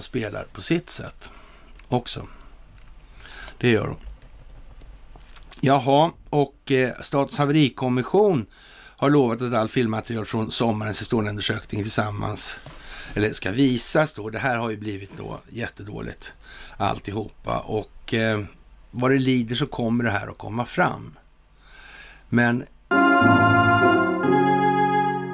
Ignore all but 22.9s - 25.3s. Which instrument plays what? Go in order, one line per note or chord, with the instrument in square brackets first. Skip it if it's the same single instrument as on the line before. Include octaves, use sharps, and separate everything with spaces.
[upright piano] G3 C#4 E4 [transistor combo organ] F4
[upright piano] A1 G2
F#3 C4 E4
[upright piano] C#3 F#3 [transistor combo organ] G#4